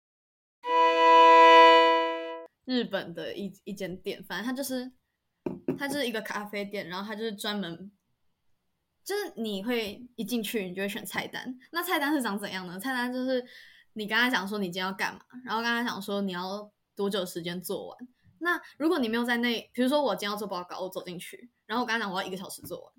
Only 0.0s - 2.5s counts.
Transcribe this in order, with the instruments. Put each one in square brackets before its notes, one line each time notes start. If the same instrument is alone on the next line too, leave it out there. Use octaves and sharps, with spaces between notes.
[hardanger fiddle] E4 B4